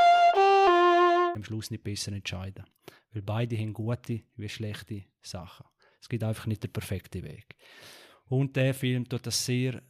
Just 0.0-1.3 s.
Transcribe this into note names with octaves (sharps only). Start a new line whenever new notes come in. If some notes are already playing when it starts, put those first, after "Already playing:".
Already playing: F5
G4
F4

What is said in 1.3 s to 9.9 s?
am Schluss nicht besser entscheiden. Weil beide haben gute wie schlechte Sachen. Es gibt einfach nicht den perfekten Weg. Und der Film tut das sehr,